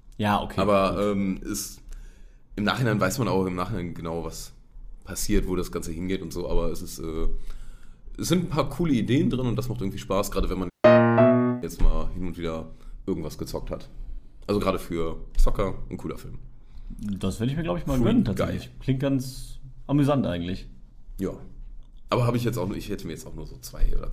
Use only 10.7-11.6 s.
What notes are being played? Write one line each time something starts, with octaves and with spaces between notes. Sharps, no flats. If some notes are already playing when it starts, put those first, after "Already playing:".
A#2 D#5
B2 E5